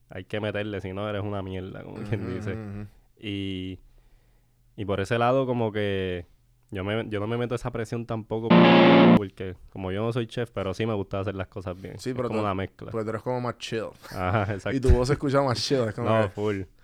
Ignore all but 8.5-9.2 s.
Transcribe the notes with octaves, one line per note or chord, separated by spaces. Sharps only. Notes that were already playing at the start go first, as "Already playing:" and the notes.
Already playing: A#2 F3 G#3
C#4